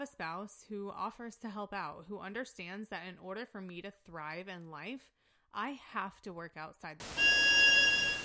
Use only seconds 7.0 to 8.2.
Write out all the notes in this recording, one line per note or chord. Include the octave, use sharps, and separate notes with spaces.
G#6 F7